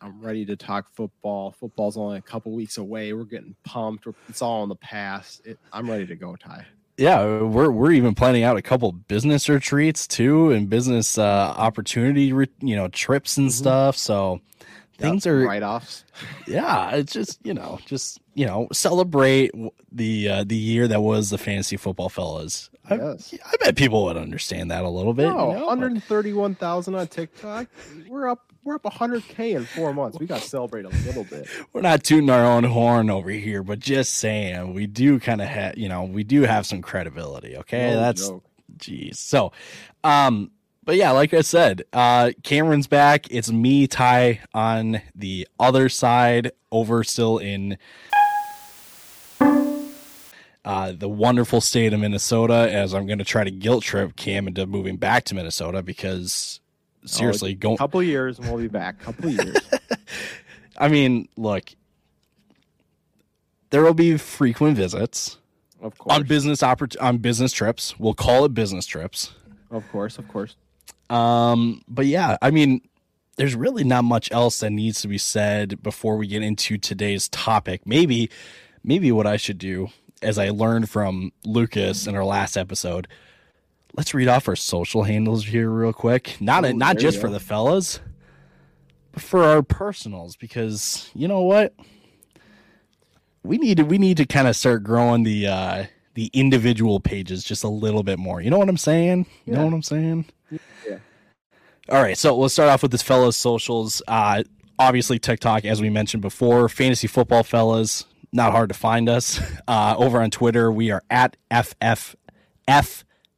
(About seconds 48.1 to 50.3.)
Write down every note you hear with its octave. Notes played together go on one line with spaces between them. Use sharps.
G#5
C4 D4